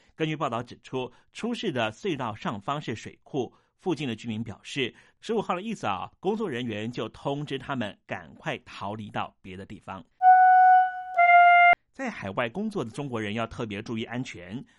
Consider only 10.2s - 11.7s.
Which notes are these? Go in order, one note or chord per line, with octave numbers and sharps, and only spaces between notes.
F#5
F5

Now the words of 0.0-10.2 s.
根据报道指出，出事的隧道上方是水库，附近的居民表示，十五号的一早，工作人员就通知他们赶快逃离到别的地方。